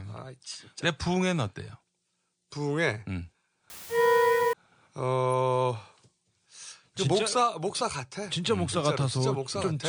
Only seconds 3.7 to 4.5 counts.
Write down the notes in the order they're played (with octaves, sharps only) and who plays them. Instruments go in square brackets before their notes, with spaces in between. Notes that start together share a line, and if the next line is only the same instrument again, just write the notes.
[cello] A#4 B4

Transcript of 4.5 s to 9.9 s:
어. 그 진짜- 목사 목사 같아. 진짜 목사 진짜로, 같아서 진짜 목사 좀 같아.